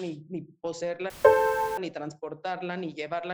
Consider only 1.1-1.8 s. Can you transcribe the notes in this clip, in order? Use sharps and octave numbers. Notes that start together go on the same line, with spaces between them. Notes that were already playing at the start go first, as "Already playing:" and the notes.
A4 C5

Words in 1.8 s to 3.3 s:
ni transportarla, ni llevarla,